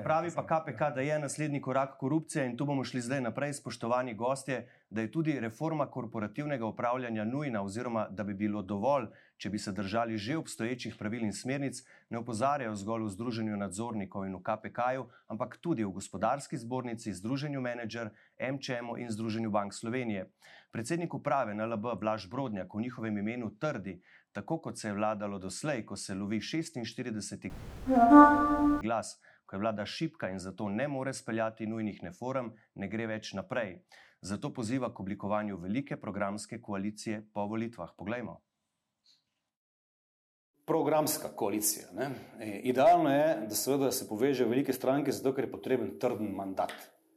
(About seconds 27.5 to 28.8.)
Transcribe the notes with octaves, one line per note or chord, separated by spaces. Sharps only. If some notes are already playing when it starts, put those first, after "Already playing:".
C4
A#3
D4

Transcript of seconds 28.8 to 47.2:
glas, ko je vlada šipka in zato ne more speljati nujnih reform, ne gre več naprej. Zato poziva k oblikovanju velike programske koalicije po volitvah. Poglejmo. Programska koalicija. Ne? E, Idealno je, da seveda se povežejo velike stranke, zato ker je potreben trden mandat.